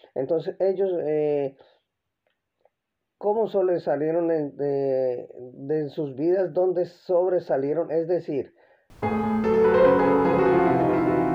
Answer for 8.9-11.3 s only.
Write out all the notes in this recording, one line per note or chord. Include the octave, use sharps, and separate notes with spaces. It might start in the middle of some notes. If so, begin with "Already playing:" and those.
A2 G#4
A2
F#3 A4
A4
F#3 B4
C5
C#3 B4
G#4
C#3 A4
F3 G#4
F#4
F3
F4
C3 E4
D#4
C3 F4
E4
E3 F#4